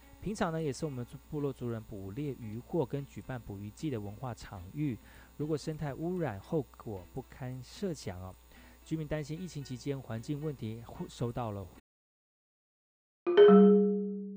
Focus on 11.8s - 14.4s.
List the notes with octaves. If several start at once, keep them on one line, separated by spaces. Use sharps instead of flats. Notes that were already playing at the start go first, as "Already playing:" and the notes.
F4
G#4
G3